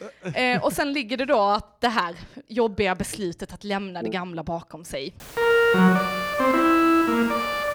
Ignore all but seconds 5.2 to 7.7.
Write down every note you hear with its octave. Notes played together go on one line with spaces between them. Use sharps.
A#4
F#3
D5
C4
E4
A#3
D5